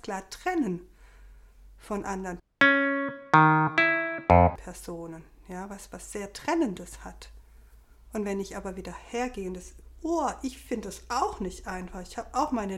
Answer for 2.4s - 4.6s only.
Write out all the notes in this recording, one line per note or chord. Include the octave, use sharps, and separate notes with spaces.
C#4
D#3
E4
F2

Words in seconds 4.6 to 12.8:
Personen, ja, was, was sehr Trennendes hat. Und wenn ich aber wieder hergehe das, oh, ich finde das auch nicht einfach. Ich habe auch meine